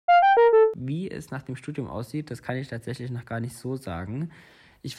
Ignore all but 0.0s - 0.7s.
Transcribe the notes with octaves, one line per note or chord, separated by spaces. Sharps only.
F5
G5
A#4
A4